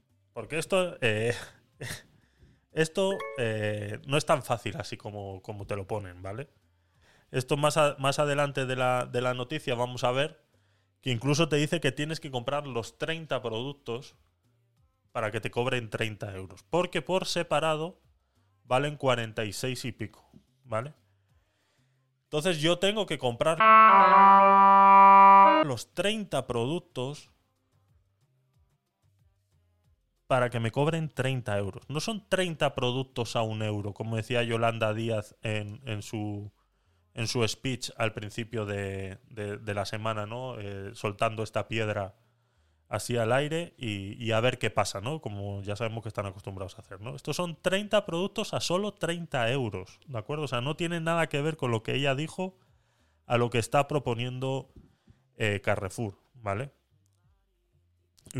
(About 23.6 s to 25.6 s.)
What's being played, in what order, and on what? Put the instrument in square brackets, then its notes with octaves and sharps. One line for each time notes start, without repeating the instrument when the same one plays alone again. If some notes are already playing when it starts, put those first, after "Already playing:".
Already playing: [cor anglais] A3
G3
F#3
G3
G3
D#4